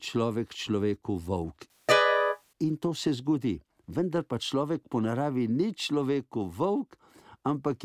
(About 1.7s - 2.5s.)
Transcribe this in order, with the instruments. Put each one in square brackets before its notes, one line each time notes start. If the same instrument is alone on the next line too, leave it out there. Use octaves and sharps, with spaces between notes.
[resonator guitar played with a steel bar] G#4 B4 D5 D#5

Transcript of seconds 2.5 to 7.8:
In to se zgodi. Vendar pa človek po naravi ni človeku volk, ampak